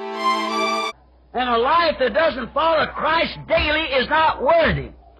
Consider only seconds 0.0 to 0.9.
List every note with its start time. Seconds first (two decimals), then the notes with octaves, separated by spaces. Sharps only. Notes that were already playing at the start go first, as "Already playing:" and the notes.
Already playing: A3 E4 G4
0.17 C6
0.53 D6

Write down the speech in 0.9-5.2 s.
And a life that doesn't follow Christ daily is not worthy.